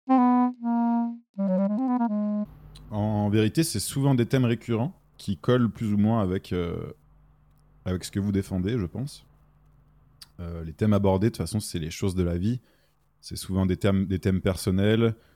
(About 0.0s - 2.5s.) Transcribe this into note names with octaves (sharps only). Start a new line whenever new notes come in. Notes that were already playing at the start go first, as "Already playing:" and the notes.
C4
B3
A#3
G3
F#3
G3
G#3
C4
B3
A#3
G#3